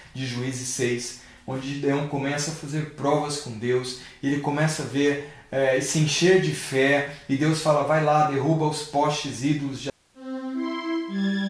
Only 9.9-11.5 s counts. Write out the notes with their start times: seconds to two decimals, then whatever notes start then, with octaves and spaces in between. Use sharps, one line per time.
10.14 C4
10.52 E4 C6
11.07 G3 G#6 A6